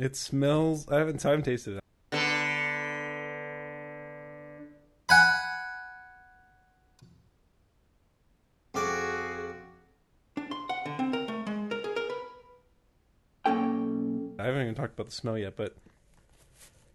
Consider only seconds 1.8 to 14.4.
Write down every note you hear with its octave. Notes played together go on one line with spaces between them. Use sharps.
D3 B3 A4
F#5 G#5 B5
F2 F#4 G#4 D5
D4
C6
F#5
D3
C4
A#4
A3
G#3
A#4
G#4
A#4
B4
B1 A#3 C#4 A4 G5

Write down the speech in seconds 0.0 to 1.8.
It smells. I haven't time tasted it.